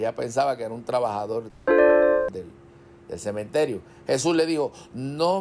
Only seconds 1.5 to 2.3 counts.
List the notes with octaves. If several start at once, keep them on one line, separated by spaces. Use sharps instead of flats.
D4 F4 A4 C5
D5
C5
C5